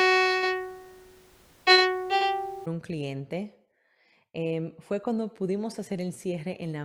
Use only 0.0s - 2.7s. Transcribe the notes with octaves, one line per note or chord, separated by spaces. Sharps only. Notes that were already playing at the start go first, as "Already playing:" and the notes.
Already playing: F#4
F#4
G4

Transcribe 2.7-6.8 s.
un cliente Em, fue cuando pudimos hacer el cierre en la